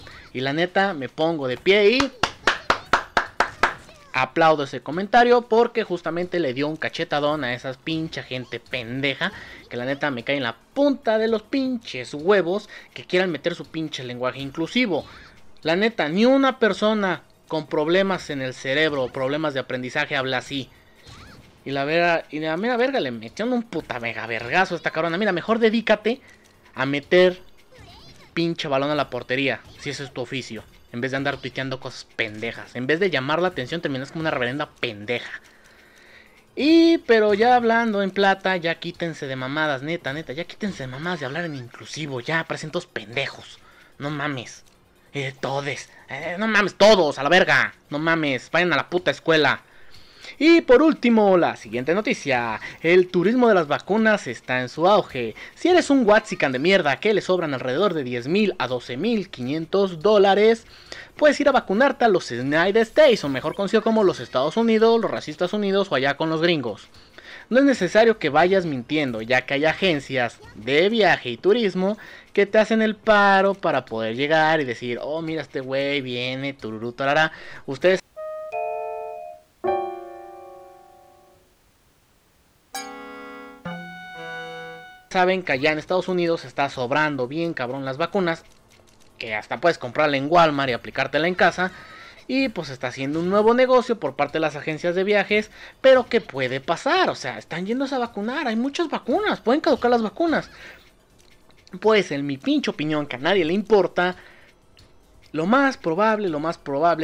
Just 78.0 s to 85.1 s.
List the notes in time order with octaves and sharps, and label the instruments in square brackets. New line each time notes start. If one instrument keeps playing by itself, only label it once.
[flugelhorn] D#5
[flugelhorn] A4 [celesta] D#5 F5 D#7
[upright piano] F4 F#4 C#5 D5 G5
[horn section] G#3 B3 C#4 [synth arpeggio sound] G5 G#6 C#7
[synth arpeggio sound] F3 [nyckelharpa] F#5
[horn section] E3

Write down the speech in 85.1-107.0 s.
saben que allá en Estados Unidos está sobrando bien cabrón las vacunas, que hasta puedes comprarla en Walmart y aplicártela en casa. Y pues está haciendo un nuevo negocio por parte de las agencias de viajes. Pero ¿qué puede pasar? O sea, están yéndose a vacunar. Hay muchas vacunas. Pueden caducar las vacunas. Pues en mi pinche opinión, que a nadie le importa, lo más probable, lo más probable